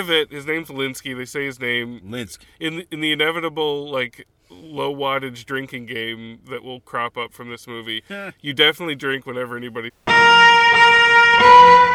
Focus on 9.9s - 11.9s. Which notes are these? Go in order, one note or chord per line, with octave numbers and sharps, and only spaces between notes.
A#4
A#4
B4